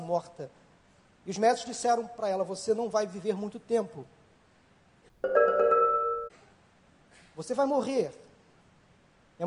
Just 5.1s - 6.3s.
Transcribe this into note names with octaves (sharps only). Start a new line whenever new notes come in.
C5
A#4 D5
C5
A#4
A#4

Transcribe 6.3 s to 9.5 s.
Você vai morrer. Minha